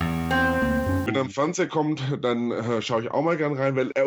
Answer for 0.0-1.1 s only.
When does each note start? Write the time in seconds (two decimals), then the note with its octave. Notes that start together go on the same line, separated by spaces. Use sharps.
0.01 E2
0.31 C4
0.62 D2 A#3
0.86 F#2 C#4